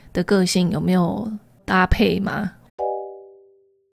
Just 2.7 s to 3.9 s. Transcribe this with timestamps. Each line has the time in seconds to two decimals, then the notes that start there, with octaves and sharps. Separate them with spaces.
2.79 G4 B4 D5 D#5 F#5 G#5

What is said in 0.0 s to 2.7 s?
的个性有没有搭配吗？